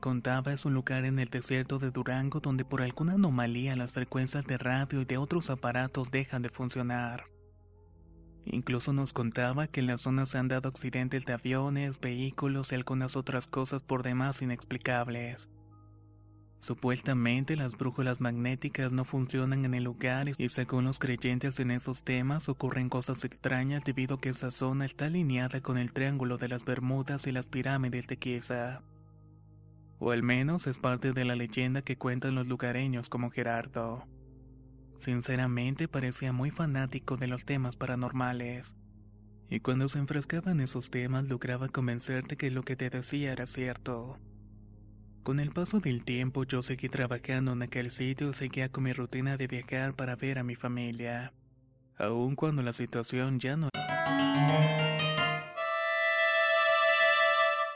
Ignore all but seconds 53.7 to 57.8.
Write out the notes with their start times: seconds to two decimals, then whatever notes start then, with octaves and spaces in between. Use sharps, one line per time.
53.74 F#5
53.89 E4
54.06 C#4
54.19 A3
54.34 D3
54.48 D#3
54.62 C5
54.79 A#4
54.99 D#5
55.17 F4
55.57 D5 E5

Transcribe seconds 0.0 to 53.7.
contaba, es un lugar en el desierto de Durango donde por alguna anomalía las frecuencias de radio y de otros aparatos dejan de funcionar. Incluso nos contaba que en la zona se han dado accidentes de aviones, vehículos y algunas otras cosas por demás inexplicables. Supuestamente las brújulas magnéticas no funcionan en el lugar y según los creyentes en esos temas ocurren cosas extrañas debido a que esa zona está alineada con el Triángulo de las Bermudas y las pirámides de Giza. O al menos es parte de la leyenda que cuentan los lugareños como Gerardo. Sinceramente parecía muy fanático de los temas paranormales. Y cuando se enfrascaba en esos temas lograba convencerte que lo que te decía era cierto. Con el paso del tiempo yo seguí trabajando en aquel sitio y seguía con mi rutina de viajar para ver a mi familia, aun cuando la situación ya no